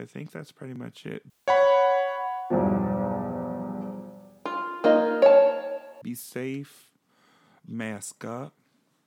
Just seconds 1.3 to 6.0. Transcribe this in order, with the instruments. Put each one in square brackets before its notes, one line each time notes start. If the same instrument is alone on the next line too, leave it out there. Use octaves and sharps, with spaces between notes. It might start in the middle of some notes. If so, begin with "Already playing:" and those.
[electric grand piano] C#5 F#5 B5
[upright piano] B1 E2 G2 F3
[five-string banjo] F4
A#3 D#4 F4 D#5
C#5 A5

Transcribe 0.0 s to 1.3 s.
I think that's pretty much it.